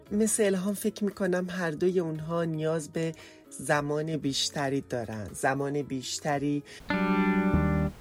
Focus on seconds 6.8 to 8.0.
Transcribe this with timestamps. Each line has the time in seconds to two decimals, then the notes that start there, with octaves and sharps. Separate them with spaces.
6.90 F#3 G3 D4
7.53 D#2 D#3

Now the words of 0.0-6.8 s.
مثل الهام فکر می‌کنم هر دوی اونها نیاز به زمان بیشتری دارن. زمان بیشتری